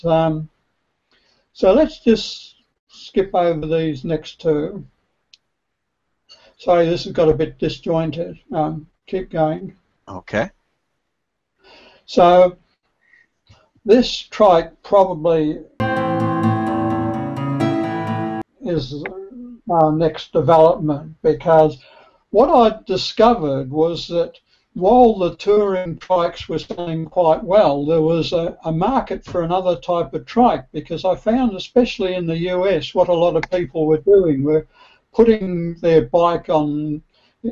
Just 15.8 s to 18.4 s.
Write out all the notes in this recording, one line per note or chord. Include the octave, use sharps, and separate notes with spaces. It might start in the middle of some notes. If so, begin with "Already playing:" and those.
Already playing: A2 C4 C5
E3
A2
A2
E2
E2
C#3
C#3
A2 E4 E5
E3
A2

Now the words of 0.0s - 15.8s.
Um, so let's just skip over these next two. Sorry, this has got a bit disjointed. Um, keep going. Okay. So this trike probably